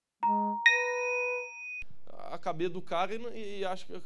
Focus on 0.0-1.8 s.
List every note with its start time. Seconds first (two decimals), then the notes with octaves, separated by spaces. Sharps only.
0.23 G#3 A#5
0.66 B4 A#6 D#7